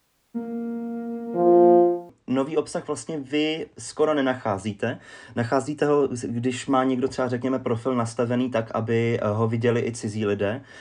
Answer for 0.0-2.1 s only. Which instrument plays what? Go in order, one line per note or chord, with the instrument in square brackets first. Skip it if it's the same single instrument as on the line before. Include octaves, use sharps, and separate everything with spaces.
[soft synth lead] A#3
[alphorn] F3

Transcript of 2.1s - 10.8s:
nový obsah vlastně vy skoro nenacházíte. Nacházíte ho, když má někdo třeba, řekněme, profil nastavený tak, aby eh, ho viděli i cizí lidé,